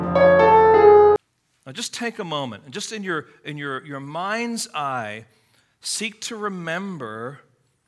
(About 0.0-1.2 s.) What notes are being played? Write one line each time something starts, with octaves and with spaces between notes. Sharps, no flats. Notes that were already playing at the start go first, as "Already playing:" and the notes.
Already playing: F1 D3 F3
C#5
A4
G#4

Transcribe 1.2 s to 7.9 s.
Now, just take a moment and just in your, in your, your mind's eye, seek to remember